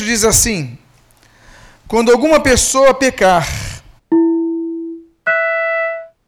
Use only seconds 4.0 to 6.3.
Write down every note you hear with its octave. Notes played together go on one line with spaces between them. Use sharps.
E4
E5 F#6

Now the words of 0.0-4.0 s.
diz assim: Quando alguma pessoa pecar,